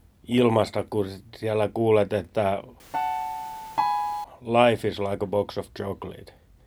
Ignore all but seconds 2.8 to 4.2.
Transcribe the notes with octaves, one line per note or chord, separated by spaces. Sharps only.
F#5 A5
G#5 B5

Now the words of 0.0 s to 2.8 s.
ilmasta, kun siellä kuulet, että